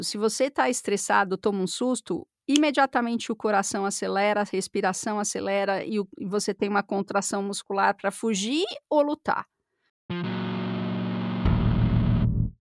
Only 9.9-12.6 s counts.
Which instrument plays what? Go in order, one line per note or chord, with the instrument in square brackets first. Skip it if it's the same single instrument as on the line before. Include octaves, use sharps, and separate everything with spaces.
[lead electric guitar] F3
A#2 F#3
[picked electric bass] D#1 A1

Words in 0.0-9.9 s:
Se você está estressado, toma um susto, imediatamente o coração acelera, a respiração acelera e, o, e você tem uma contração muscular para fugir ou lutar,